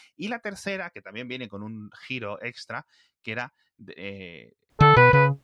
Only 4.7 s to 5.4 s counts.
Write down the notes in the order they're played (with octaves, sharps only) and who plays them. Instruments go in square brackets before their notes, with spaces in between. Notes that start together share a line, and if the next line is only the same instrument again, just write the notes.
[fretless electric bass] D3 [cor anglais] A4
[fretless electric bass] B2 [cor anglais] B4
[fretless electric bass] C#3 [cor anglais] B4